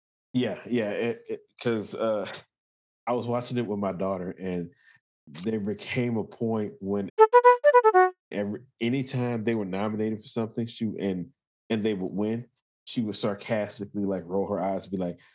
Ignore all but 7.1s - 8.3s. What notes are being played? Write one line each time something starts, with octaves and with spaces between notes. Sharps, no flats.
A4
B4
B4
D5
B4
A4
F#4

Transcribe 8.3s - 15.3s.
every anytime they were nominated for something, she and and they would win, she would sarcastically like roll her eyes, and be like,